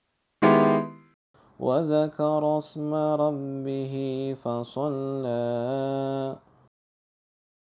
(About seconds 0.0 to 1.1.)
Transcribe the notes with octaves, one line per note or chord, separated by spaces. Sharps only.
D#3 G#3 B3 E4 G4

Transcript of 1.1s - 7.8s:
وذكر اسم ربه فصلى.